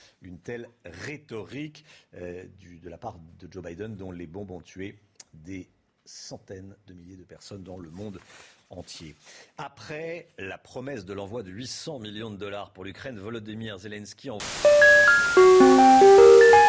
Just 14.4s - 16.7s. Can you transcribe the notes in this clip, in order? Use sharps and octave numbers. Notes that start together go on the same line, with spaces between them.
D5
G#6
F6
F#4
C4
G5
G4
A#4
A6
G#5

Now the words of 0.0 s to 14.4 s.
une telle rhétorique euh, de la part de Joe Biden, dont les bombes ont tué des centaines de milliers de personnes dans le monde entier. Après la promesse de l'envoi de 800 millions de dollars pour l'Ukraine, Volodymyr Zelensky en